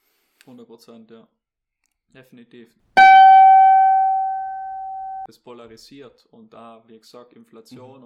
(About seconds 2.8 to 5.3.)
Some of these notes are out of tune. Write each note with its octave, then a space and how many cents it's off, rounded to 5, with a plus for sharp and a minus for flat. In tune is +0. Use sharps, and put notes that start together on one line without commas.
G5 -35